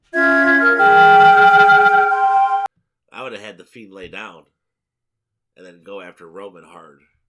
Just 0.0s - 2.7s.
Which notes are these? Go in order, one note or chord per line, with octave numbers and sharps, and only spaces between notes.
C#4 F4 E5 G#6
A#4 F6
G#4 G5 F6
G5 C6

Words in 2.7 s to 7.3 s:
I would have had the Fiend lay down, and then go after Roman hard